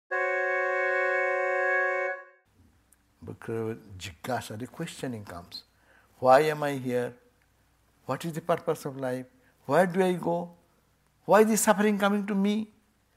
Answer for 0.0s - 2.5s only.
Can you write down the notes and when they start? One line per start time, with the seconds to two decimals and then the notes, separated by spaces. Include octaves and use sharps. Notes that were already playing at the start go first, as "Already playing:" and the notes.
0.11 F#4 C5 C#5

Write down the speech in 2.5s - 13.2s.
because jigyasa, the questioning comes. Why am I here? What is the purpose of life? Where do I go? Why is this suffering coming to me?